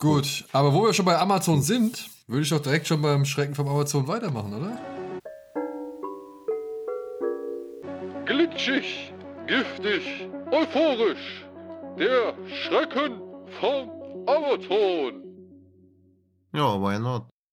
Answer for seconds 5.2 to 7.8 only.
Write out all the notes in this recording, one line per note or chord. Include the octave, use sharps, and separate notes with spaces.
C#5 D#5
D4 D#4 B4 C#5 F#5 A#5
G4 B5
A4 F#5
G#4 B4 F#5
C#4 F4 G#4 A#4 D5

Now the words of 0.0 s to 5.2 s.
Gut, aber wo wir schon bei Amazon sind, würde ich doch direkt schon beim Schrecken vom Amazon weitermachen, oder?